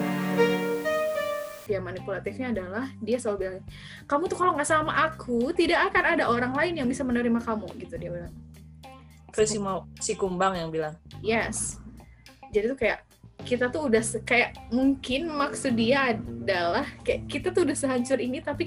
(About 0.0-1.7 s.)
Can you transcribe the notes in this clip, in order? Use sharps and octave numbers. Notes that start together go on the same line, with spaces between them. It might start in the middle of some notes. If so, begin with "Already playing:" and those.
Already playing: D3 F#3 A#3
A#4
D#5
D5